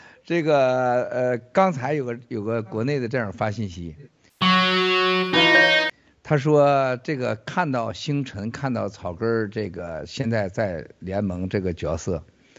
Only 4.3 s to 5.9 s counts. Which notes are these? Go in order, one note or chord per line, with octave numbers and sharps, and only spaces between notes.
F#3 C#6
E3 D#4 F4
C#5 G6